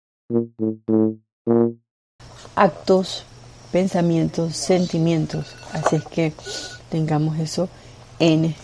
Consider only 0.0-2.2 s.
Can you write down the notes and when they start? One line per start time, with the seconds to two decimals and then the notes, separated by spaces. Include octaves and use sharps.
0.31 A#2
0.60 A2
0.89 A2
1.47 A#2